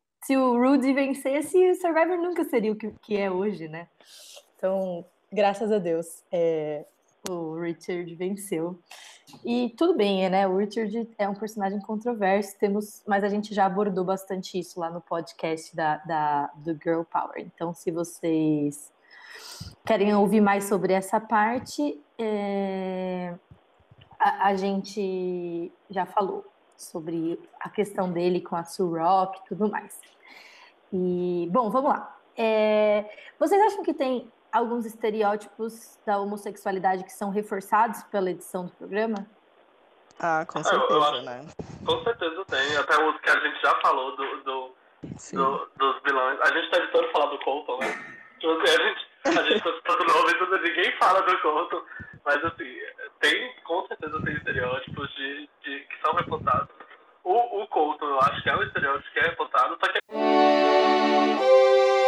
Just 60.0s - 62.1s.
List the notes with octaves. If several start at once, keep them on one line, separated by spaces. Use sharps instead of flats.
A3 D4 F#4
G4 C5 G5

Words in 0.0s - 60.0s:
Se o Rudy vencesse, o Survivor nunca seria o que, que é hoje, né? Então, graças a Deus, é, o Richard venceu. E tudo bem, né? O Richard é um personagem controverso, temos, mas a gente já abordou bastante isso lá no podcast da, da do Girl Power. Então, se vocês querem ouvir mais sobre essa parte, é, a, a, gente já falou sobre a questão dele com a Sue Rock e tudo mais. E, bom, vamos lá. É, vocês acham que tem alguns estereótipos da homossexualidade que são reforçados pela edição do programa? Ah, com certeza, eu, eu né? Com certeza tem. Até os que a gente já falou do, do, do dos vilões. A gente tá evitando falar do Colton, né? Tipo assim, a gente, a gente tá escutando novo e ninguém fala do Colton. Mas assim, tem, com certeza tem estereótipos de, de que são reforçados. O, o Colton, eu acho que é um estereótipo que é reforçado, só que é